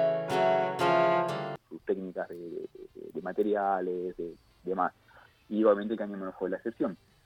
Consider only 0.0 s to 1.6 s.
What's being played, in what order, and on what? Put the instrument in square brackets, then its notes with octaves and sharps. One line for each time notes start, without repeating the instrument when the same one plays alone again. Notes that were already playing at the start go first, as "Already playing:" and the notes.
Already playing: [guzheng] C#3 E3 A3 C#4 F#4
[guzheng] C#3 E3 A3 C#4 F#4 [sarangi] F#3
[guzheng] C#3 E3 A3 C#4 F#4 [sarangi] F3
[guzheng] D3 G3 A#3